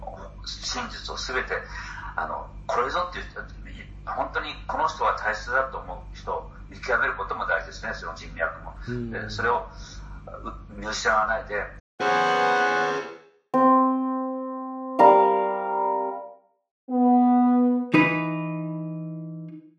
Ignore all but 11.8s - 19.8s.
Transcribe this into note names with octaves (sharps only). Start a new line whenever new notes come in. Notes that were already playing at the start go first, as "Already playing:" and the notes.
B3 C#4 G#4 B4 C5 F#5
C4
G3 A#4 F5
B3
E3 D#4 B4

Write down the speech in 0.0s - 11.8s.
真実を全て、あの、これぞっていう人、本当にこの人は大切だと思う人を見極めることも大事ですね、その人脈も。でそれを見失わないで、